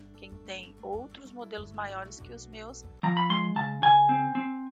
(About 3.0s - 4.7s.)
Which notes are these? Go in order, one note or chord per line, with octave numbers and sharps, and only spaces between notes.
F3 A#5
B5
G#3 C6
C#3 A5
C#3 G#5
C4
C4